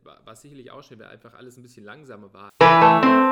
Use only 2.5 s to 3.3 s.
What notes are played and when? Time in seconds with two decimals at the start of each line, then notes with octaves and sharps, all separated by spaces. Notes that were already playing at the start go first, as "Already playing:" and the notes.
2.61 E3 B4
2.81 A3
3.03 C4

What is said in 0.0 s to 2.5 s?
war, war sicherlich auch schön, weil einfach alles ein bisschen langsamer war,